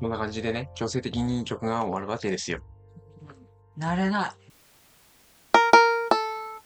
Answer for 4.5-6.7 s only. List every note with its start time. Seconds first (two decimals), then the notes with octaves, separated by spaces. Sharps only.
5.54 A#4
5.73 A#4
6.11 A4